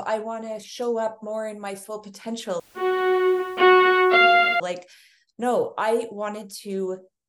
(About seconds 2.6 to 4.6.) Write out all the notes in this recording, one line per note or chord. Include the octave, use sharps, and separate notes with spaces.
F#4
F#4
F5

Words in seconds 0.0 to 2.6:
I want to show up more in my full potential.